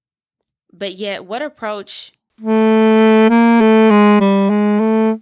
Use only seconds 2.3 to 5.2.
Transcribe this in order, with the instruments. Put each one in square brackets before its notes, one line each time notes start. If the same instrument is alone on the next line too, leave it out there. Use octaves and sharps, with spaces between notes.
[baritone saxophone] A3
A#3
A3
G#3
G3
G#3
A3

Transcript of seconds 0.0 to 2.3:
But yet, what approach